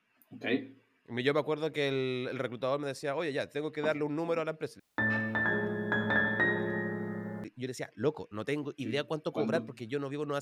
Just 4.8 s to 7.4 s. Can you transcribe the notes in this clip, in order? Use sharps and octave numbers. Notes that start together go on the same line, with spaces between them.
A2 A6
A6
F3 G#3 G#6
A2 G#6
A6
G#6
F3 G#3 A#6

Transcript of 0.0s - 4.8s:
Ok. Yo me acuerdo que el, reclutador me decía, oye, ya, tengo que darle un número a la empresa.